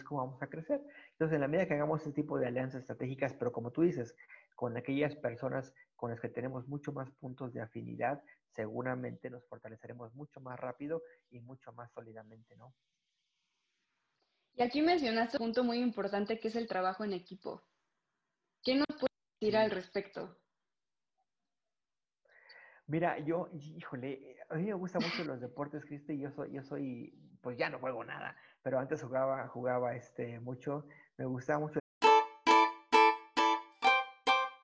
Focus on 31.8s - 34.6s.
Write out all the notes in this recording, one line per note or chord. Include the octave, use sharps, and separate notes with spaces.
E4 A4 D5
E4 A4 D5
E4 A4 D5
E4 A4 D5
C5 G5 D6
C5 G5 D6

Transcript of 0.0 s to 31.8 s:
como vamos a crecer. Entonces, en la medida que hagamos este tipo de alianzas estratégicas, pero como tú dices, con aquellas personas con las que tenemos mucho más puntos de afinidad, seguramente nos fortaleceremos mucho más rápido y mucho más sólidamente, ¿no? Y aquí mencionaste un punto muy importante que es el trabajo en equipo. ¿Qué nos puedes decir al respecto? Mira, yo, híjole, a mí me gustan mucho los deportes, Cristi, yo soy, yo soy, pues ya no juego nada, pero antes jugaba, jugaba este, mucho, me gustaba mucho